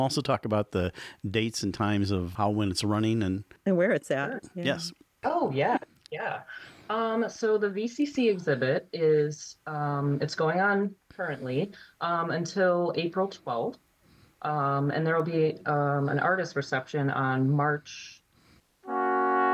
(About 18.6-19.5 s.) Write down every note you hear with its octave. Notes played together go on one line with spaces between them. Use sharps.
A#3 C#4 F#4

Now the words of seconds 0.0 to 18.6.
also talk about the dates and times of how when it's running and and where it's at. Yeah. Yes. Oh yeah, yeah. Um, so the VCC exhibit is um, it's going on currently um, until April twelfth, um, and there will be um, an artist reception on March.